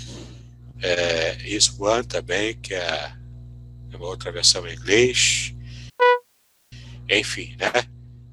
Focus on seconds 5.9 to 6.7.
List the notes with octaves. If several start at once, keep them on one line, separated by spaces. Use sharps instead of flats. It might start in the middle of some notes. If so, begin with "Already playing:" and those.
B4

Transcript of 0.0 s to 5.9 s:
É, is one também, que é uma outra versão em inglês.